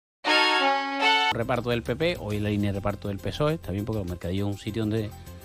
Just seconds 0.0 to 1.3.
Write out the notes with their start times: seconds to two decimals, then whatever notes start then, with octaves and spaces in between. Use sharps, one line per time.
0.24 D#4 F#4 A4 F6 G#6
0.60 C#4
0.97 A4 F#5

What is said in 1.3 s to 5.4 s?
reparto del PP, hoy en la línea de reparto del PSOE, está bien porque los mercadillos es un sitio donde